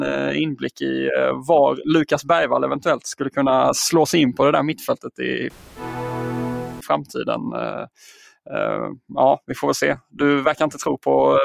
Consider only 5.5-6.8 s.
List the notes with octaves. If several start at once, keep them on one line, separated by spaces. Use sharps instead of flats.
B2 E3 B3 A4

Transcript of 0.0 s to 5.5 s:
eh, inblick i eh, var Lukas Bergvall eventuellt skulle kunna slå sig in på det där mittfältet i